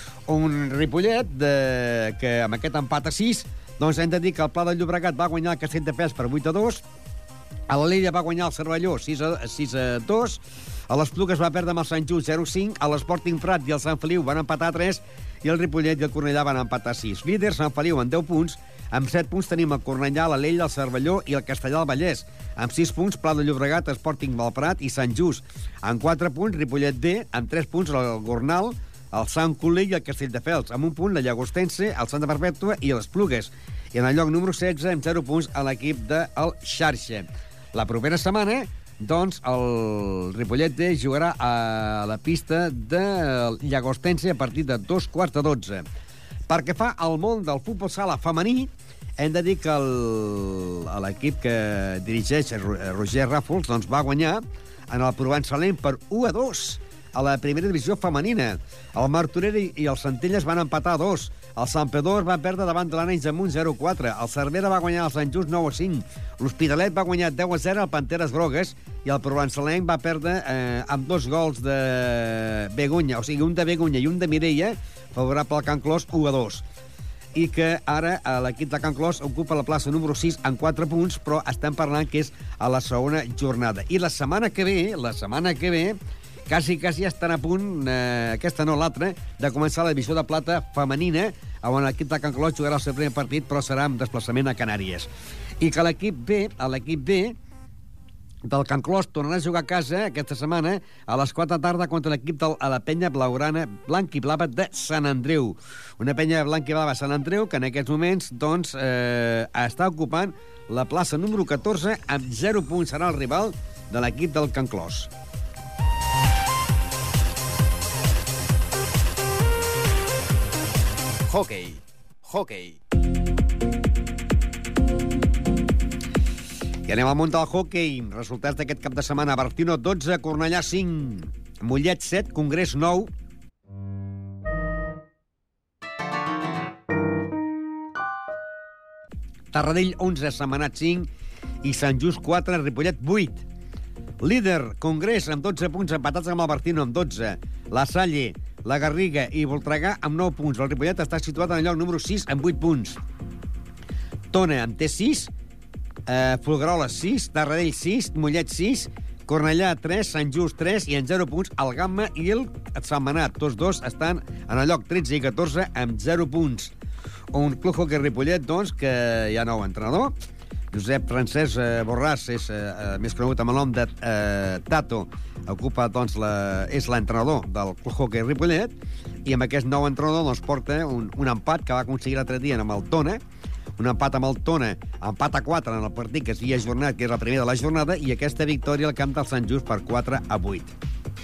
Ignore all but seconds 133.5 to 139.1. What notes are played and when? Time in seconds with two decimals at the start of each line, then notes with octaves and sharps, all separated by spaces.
133.66 G2
134.45 F#1 D#3 E3 D#5
135.82 D5 E5
135.99 D3 F3 G4 A4 C5
136.11 D4 G4 A4 B4 C#5
136.26 D#3 F3 C4 C#4 D#4
136.41 D3 E3 F#3 C4
136.54 A2 C3 F#3 B4
136.89 G2 D#3 E3 A#4 A#6 D7
137.32 D#4
137.95 G5 C6 D6 F#6
138.28 D#5